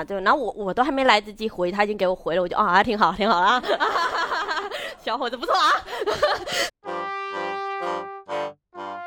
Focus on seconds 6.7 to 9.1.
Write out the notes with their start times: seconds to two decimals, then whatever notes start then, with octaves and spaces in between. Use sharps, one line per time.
6.84 G2 F3 G4
7.32 G2 F3
7.80 G2 F3
8.27 G2 D3 F3
8.75 G2 F4